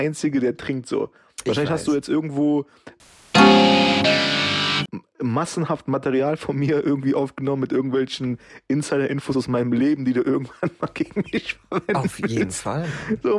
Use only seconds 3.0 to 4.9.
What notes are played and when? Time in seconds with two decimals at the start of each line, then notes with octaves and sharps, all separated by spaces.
3.35 G2 F3 G#3 B3 C#4 G4 G#4
4.05 D3 G3 D#5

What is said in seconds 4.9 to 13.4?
massenhaft Material von mir irgendwie aufgenommen mit irgendwelchen Insider-Infos aus meinem Leben, die du irgendwann mal gegen mich verwenden Auf jeden willst. Fall. So,